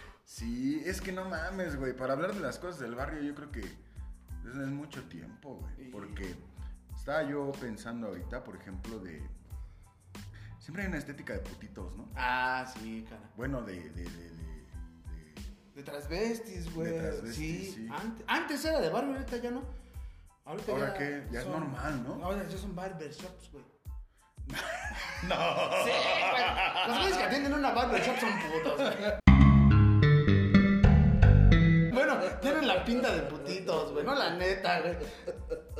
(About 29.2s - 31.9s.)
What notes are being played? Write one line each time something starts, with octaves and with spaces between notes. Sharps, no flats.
C2
C#2
G#2
D3
G2
G3
D1
G1
E3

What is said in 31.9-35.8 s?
Bueno, tienen la pinta de putitos, güey. No la neta, güey.